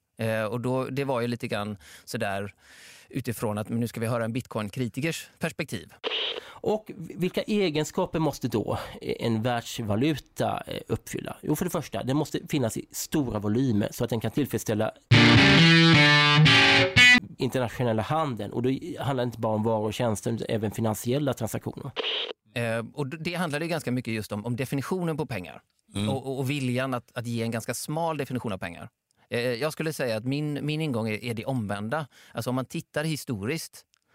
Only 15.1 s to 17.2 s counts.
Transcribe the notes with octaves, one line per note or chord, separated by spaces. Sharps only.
A#2 D3
C#3 G3
E3
D3
C#4 G4
B3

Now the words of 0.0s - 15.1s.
Eh, och då, det var ju lite grann sådär utifrån att nu ska vi höra en bitcoin-kritikers perspektiv. Och vilka egenskaper måste då en världsvaluta eh, uppfylla? Jo, för det första, den måste finnas i stora volymer så att den kan tillfredsställa